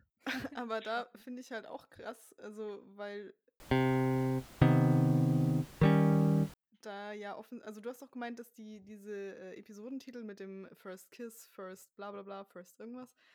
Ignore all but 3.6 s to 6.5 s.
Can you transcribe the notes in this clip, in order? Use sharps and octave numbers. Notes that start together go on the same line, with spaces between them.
C3
C3 D#3 B3
D#3 G3 C#4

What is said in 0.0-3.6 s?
Aber da finde ich halt auch krass, also, weil